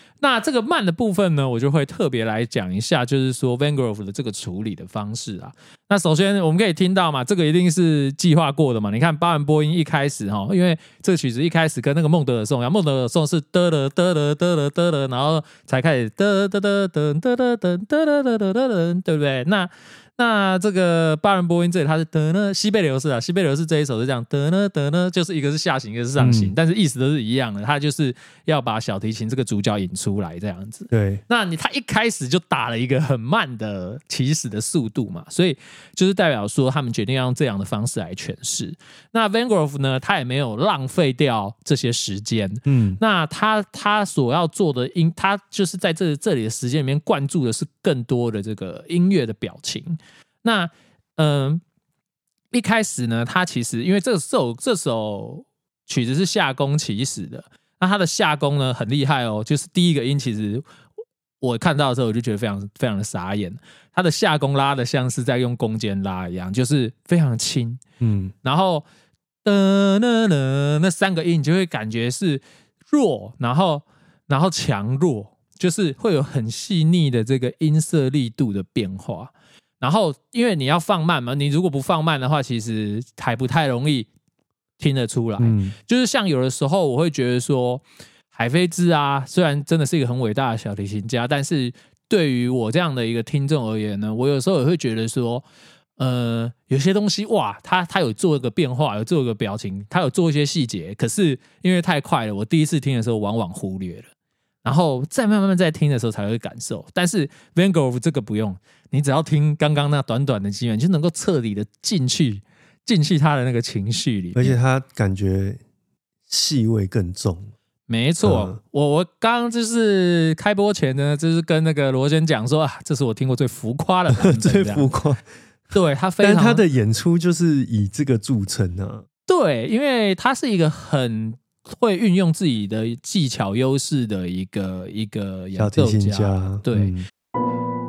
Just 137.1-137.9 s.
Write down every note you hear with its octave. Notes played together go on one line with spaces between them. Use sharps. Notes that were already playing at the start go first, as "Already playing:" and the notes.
A#2 F3 B3 B5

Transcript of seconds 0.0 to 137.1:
那这个慢的部分呢，我就会特别来讲一下，就是说 Van Grove 的这个处理的方式啊。那首先我们可以听到嘛，这个一定是计划过的嘛。你看巴文波音一开始哈，因为这曲子一开始跟那个孟德尔颂一样，孟德尔颂是得得得得得得得得，然后才开始得得得得得得得得得得得得，对不对？那那这个巴伦波音这里它是得呢，西贝流士啊，西贝流士这一首是这样得呢得呢，就是一个是下行，一个是上行，但是意思都是一样的，它就是要把小提琴这个主角引出来这样子。对，那你他一开始就打了一个很慢的起始的速度嘛，所以就是代表说他们决定要用这样的方式来诠释。那 Van Grove 呢，他也没有浪费掉这些时间，嗯，那他他所要做的音，他就是在这这里的时间里面灌注的是更多的这个音乐的表情。那嗯，一开始呢，他其实因为这首这首曲子是下弓起始的，那他的下弓呢很厉害哦，就是第一个音，其实我看到的时候我就觉得非常非常的傻眼，他的下弓拉的像是在用弓箭拉一样，就是非常轻，嗯，然后的呢呢那三个音你就会感觉是弱，然后然后强弱，就是会有很细腻的这个音色力度的变化。然后，因为你要放慢嘛，你如果不放慢的话，其实还不太容易听得出来。嗯，就是像有的时候，我会觉得说，海飞兹啊，虽然真的是一个很伟大的小提琴家，但是对于我这样的一个听众而言呢，我有时候也会觉得说，呃，有些东西哇，他他有做一个变化，有做一个表情，他有做一些细节，可是因为太快了，我第一次听的时候往往忽略了。然后再慢慢慢在听的时候才会感受，但是 Van Gogh 这个不用，你只要听刚刚那短短的几秒，就能够彻底的进去进去他的那个情绪里，而且他感觉气味更重。没错，我我刚刚就是开播前呢，就是跟那个罗先讲说啊，这是我听过最浮夸的， 最浮夸。对他非，但他的演出就是以这个著称啊。对，因为他是一个很。会运用自己的技巧优势的一个一个演奏家，对，